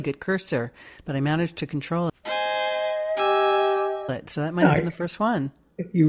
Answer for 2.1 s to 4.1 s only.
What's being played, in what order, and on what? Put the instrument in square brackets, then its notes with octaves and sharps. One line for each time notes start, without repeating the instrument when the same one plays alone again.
[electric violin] C5 G#5 [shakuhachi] D#5
[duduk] G4 [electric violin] G#5 E6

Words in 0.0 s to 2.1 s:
good cursor, but I managed to control